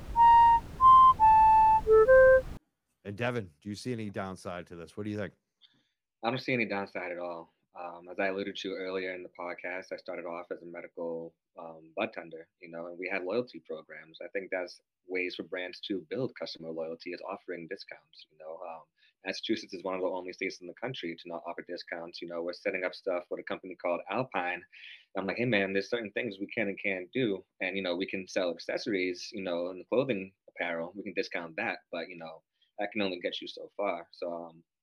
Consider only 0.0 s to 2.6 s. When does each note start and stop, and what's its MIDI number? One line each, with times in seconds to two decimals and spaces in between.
0.17 0.56 82
0.81 1.11 84
1.20 1.77 81
1.87 2.05 69
2.07 2.36 72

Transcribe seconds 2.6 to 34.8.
And Devin, do you see any downside to this? What do you think? I don't see any downside at all. Um, as I alluded to earlier in the podcast, I started off as a medical um, bud tender, you know, and we had loyalty programs. I think that's ways for brands to build customer loyalty is offering discounts. You know, um, Massachusetts is one of the only states in the country to not offer discounts. You know, we're setting up stuff with a company called Alpine. I'm like, hey man, there's certain things we can and can't do, and you know, we can sell accessories. You know, and clothing apparel, we can discount that, but you know, that can only get you so far. So um,